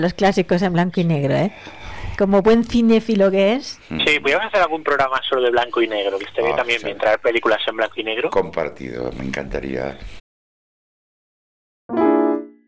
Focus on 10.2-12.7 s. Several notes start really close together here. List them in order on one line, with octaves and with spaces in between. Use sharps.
A#3 F4 E4 G#4 D4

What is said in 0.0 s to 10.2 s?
los clásicos en blanco y negro, ¿eh? Como buen cinéfilo que es. Sí, podríamos hacer algún programa solo de blanco y negro, que estaría Ah, también sí. bien traer películas en blanco y negro. Compartido, me encantaría.